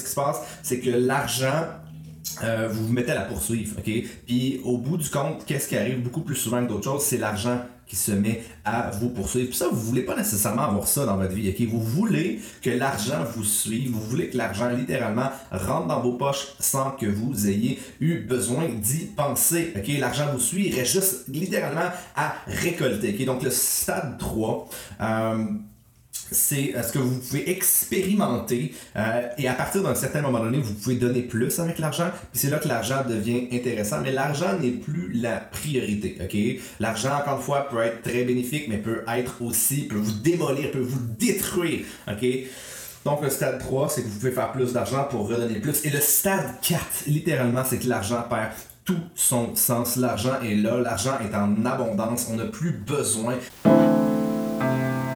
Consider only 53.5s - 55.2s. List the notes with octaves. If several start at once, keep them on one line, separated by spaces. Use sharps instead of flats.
D3 E3 A3 C4 E4
C3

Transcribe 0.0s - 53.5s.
qui se passe? C'est que l'argent euh, vous vous mettez à la poursuivre, ok? Puis au bout du compte, qu'est-ce qui arrive beaucoup plus souvent que d'autres choses, c'est l'argent qui se met à vous poursuivre. Puis ça, vous voulez pas nécessairement avoir ça dans votre vie, ok? Vous voulez que l'argent vous suive, vous voulez que l'argent littéralement rentre dans vos poches sans que vous ayez eu besoin d'y penser, ok? L'argent vous suit, il reste juste littéralement à récolter, ok? Donc le stade 3, euh, c'est ce que vous pouvez expérimenter euh, et à partir d'un certain moment donné, vous pouvez donner plus avec l'argent. Puis c'est là que l'argent devient intéressant. Mais l'argent n'est plus la priorité. Ok, l'argent encore une fois peut être très bénéfique, mais peut être aussi peut vous démolir, peut vous détruire. Ok? Donc le stade 3, c'est que vous pouvez faire plus d'argent pour redonner plus. Et le stade 4, littéralement, c'est que l'argent perd tout son sens. L'argent est là, l'argent est en abondance, on n'a plus besoin